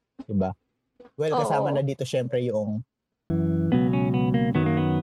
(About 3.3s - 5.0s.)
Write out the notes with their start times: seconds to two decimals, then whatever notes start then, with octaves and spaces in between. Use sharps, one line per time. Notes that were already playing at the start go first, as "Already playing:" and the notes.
Already playing: F#2 E3
3.72 C#2 B2 F#3 B3
3.93 C#4
4.14 B3
4.34 A#3
4.55 F#2 D#3 F#3 B3
4.66 A#3
4.77 B3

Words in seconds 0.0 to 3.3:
Diba? Well, Oo. kasama na dito syempre yung